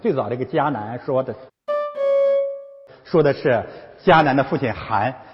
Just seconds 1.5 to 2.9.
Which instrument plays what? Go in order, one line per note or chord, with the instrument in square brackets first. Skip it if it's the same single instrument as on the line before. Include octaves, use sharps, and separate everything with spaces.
[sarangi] D5
C#5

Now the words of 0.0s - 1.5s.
最早这个迦南说的